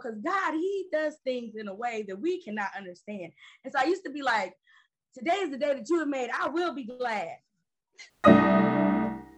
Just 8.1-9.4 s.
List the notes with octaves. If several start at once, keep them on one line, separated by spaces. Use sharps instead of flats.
C2 A3 D4 D#6 A#6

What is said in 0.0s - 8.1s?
Because God, He does things in a way that we cannot understand. And so I used to be like, today is the day that you have made. I will be glad.